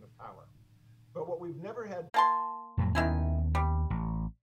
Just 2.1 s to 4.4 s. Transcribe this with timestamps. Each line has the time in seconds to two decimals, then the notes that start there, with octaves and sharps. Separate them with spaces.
2.14 A#3 A5 C6
2.77 F2 A2 F#3
2.95 D#2 D#3 B3 C#4 E4 G#5
3.55 G3
3.90 A1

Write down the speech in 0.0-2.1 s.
of power. But what we've never had